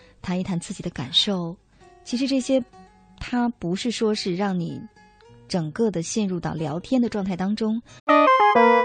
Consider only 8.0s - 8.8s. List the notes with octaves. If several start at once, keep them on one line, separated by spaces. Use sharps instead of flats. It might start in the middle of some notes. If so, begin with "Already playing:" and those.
D4 D#5
C5 C6
G#4
A#3 B4